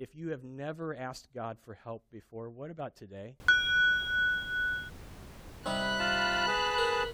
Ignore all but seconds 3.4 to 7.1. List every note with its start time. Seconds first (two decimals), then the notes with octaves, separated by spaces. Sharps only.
3.48 F#6
5.66 C3 G3 D#4 B5 F#6
5.99 F4 A5
6.48 G#4 B4 A5
6.78 A#4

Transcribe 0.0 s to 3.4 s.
If you have never asked God for help before, what about today?